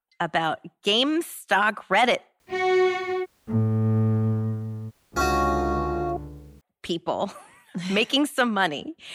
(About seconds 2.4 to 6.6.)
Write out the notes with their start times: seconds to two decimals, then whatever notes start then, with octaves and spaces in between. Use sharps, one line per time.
2.51 F#4
3.48 A2
5.16 C#2 D3 C#4 D#4 F4 F#4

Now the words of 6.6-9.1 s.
people making some money